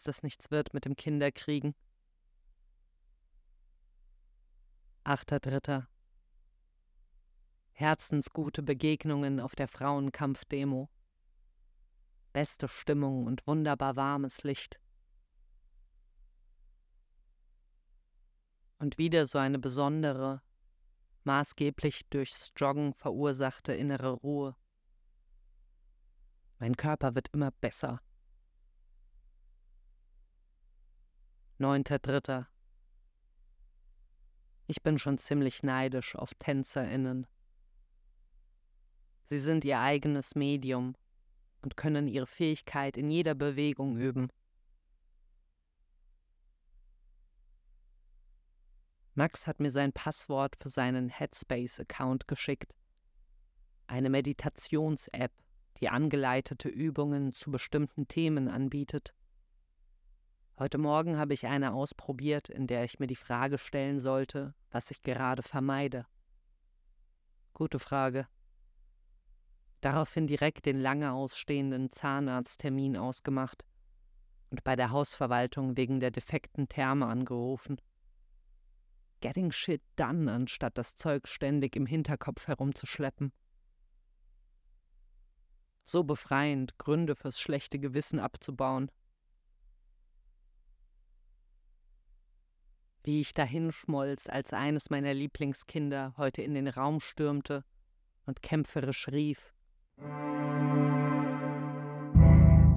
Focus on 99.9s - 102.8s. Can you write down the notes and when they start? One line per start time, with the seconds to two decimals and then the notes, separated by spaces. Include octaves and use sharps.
100.02 D3 C4
102.15 A1 D#2 C3 E3 F#3